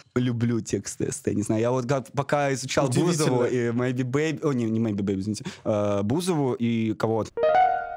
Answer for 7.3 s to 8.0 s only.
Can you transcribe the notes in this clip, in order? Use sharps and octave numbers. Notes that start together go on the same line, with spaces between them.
A#4
D#5
F5
F#5
F5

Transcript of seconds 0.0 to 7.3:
люблю тексты СТ, не знаю. Я вот как, пока изучал. Бузову и Maybe Baby, о, не, не Maybe Baby, извините, э, Бузову и кого вот,